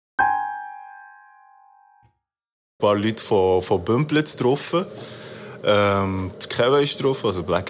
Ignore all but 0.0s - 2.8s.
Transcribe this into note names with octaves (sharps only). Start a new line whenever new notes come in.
G5 G#5 A#5 C6 G6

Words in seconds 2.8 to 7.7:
paar Leute von, von Bümplitz getroffen. Ähm, der Kevin ist drauf, also Black